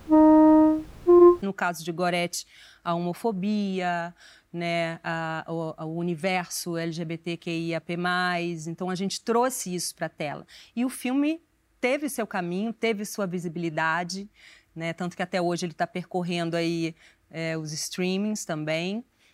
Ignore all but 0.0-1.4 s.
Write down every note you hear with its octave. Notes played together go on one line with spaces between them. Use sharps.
D#4
F4
F4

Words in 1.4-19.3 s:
No caso de Gorete, a homofobia, né, a- o, o universo LGBTQIAP+. Então a gente trouxe isso para a tela. E o filme teve seu caminho, teve sua visibilidade, né, tanto que até hoje ele está percorrendo aí é, os streamings também.